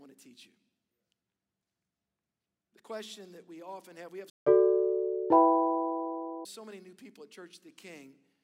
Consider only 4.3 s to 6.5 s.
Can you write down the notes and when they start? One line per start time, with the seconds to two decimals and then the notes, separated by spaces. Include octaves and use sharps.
4.46 F#4 A4 D5
5.30 E4 B4 E5 G5 B5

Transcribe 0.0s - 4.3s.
want to teach you. The question that we often have we have